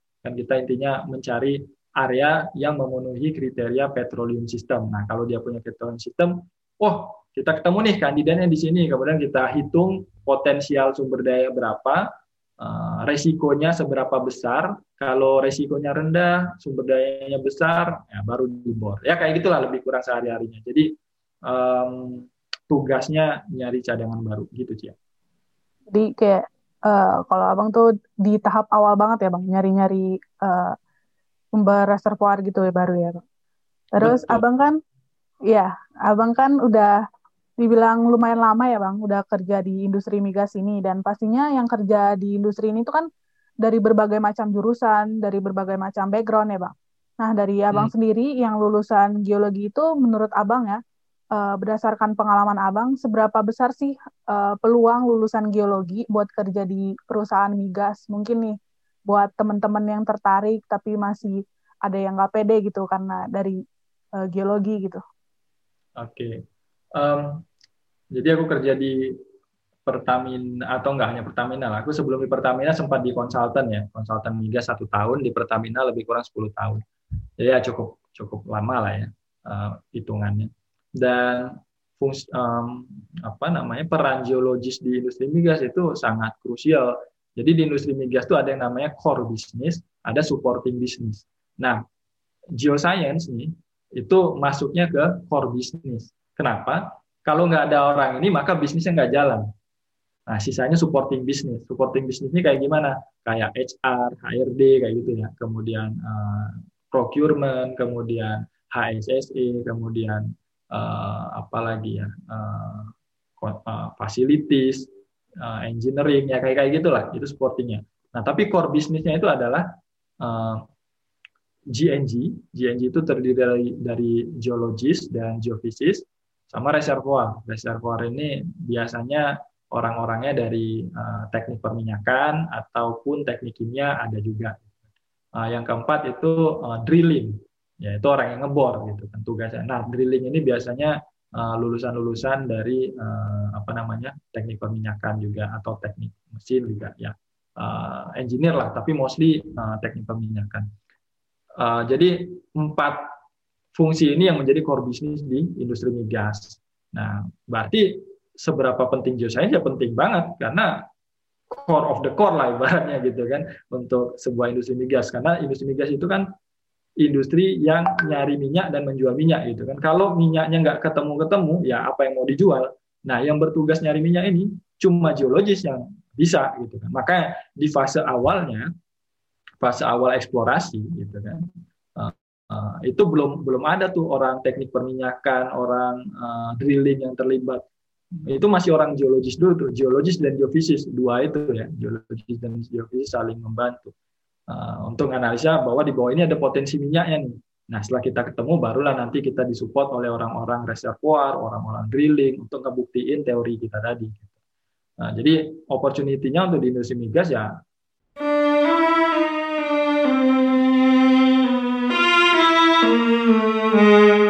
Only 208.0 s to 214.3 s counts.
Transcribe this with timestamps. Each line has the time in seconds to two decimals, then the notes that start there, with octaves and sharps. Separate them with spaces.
208.19 D4
208.65 E4
209.12 D#4
209.58 D4
210.04 C4
210.51 C4
211.43 B3
211.90 F4
212.36 E4
212.82 A#3
213.28 A3
213.75 G#3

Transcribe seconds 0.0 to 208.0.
kan kita intinya mencari area yang memenuhi kriteria petroleum sistem. Nah, kalau dia punya petroleum sistem, oh kita ketemu nih kandidatnya di sini, kemudian kita hitung potensial sumber daya berapa, uh, resikonya seberapa besar. Kalau resikonya rendah, sumber dayanya besar, ya baru dibor. Ya kayak gitulah lebih kurang sehari-harinya. Jadi um, tugasnya nyari cadangan baru gitu sih. Jadi kayak uh, kalau abang tuh di tahap awal banget ya bang, nyari-nyari uh, sumber reservoir gitu ya baru ya bang. Terus Betul. abang kan, ya abang kan udah dibilang lumayan lama ya bang, udah kerja di industri migas ini dan pastinya yang kerja di industri ini tuh kan dari berbagai macam jurusan, dari berbagai macam background ya bang. Nah dari abang hmm. sendiri yang lulusan geologi itu menurut abang ya, uh, berdasarkan pengalaman abang, seberapa besar sih uh, peluang lulusan geologi buat kerja di perusahaan migas? Mungkin nih buat teman-teman yang tertarik tapi masih ada yang nggak pede gitu karena dari uh, geologi gitu. Oke. Okay. Um, jadi aku kerja di Pertamina atau enggak hanya Pertamina lah. Aku sebelum di Pertamina sempat di konsultan ya, konsultan migas satu tahun di Pertamina lebih kurang 10 tahun. Jadi ya cukup cukup lama lah ya uh, hitungannya. Dan fungsi um, apa namanya peran geologis di industri migas itu sangat krusial. Jadi di industri migas itu ada yang namanya core business, ada supporting business. Nah, geoscience nih itu masuknya ke core business. Kenapa? Kalau nggak ada orang ini, maka bisnisnya nggak jalan. Nah, sisanya supporting business. Supporting business ini kayak gimana? Kayak HR, HRD, kayak gitu ya. Kemudian uh, procurement, kemudian HSSE, kemudian uh, apa lagi ya? Uh, facilities, uh, engineering, ya kayak kayak gitulah. Itu supportingnya. Nah, tapi core bisnisnya itu adalah uh, GNG. GNG itu terdiri dari, dari geologis dan geofisis sama reservoir. Reservoir ini biasanya orang-orangnya dari uh, teknik perminyakan ataupun teknik kimia ada juga. Uh, yang keempat itu uh, drilling, yaitu orang yang ngebor gitu kan tugasnya. Nah, drilling ini biasanya lulusan-lulusan uh, dari uh, apa namanya teknik perminyakan juga atau teknik mesin juga ya uh, engineer lah, tapi mostly uh, teknik perminyakan. Uh, jadi empat fungsi ini yang menjadi core bisnis di industri migas. Nah, berarti seberapa penting geoscience ya penting banget karena core of the core lah ibaratnya gitu kan untuk sebuah industri migas karena industri migas itu kan industri yang nyari minyak dan menjual minyak gitu kan. Kalau minyaknya nggak ketemu-ketemu ya apa yang mau dijual. Nah, yang bertugas nyari minyak ini cuma geologis yang bisa gitu kan. Makanya di fase awalnya fase awal eksplorasi gitu kan Uh, itu belum belum ada tuh orang teknik perminyakan, orang uh, drilling yang terlibat. Itu masih orang geologis dulu tuh, geologis dan geofisis dua itu ya, geologis dan geofisis saling membantu uh, untuk analisa bahwa di bawah ini ada potensi minyaknya nih. Nah, setelah kita ketemu, barulah nanti kita disupport oleh orang-orang reservoir, orang-orang drilling untuk ngebuktiin teori kita tadi. Nah, jadi opportunity-nya untuk di industri migas ya